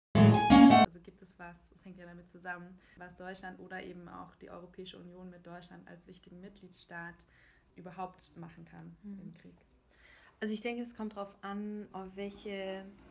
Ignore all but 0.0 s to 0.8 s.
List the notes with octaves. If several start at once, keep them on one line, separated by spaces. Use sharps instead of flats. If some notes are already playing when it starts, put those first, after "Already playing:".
A2 E3 F#3 G#3
G#5
A#3 C#4
G#3 A3 F#5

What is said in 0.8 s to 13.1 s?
Also gibt es was, das hängt ja damit zusammen, was Deutschland oder eben auch die Europäische Union mit Deutschland als wichtigen Mitgliedstaat überhaupt machen kann mhm. im Krieg? Also ich denke, es kommt darauf an, auf welche,